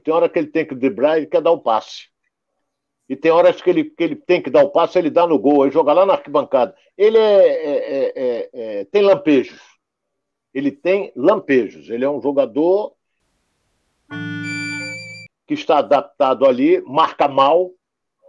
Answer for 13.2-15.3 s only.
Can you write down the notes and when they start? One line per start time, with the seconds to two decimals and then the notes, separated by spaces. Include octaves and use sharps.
14.11 A2 E3 F#3 D4
14.45 D7
14.80 C5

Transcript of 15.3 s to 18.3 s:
que está adaptado ali, marca mal.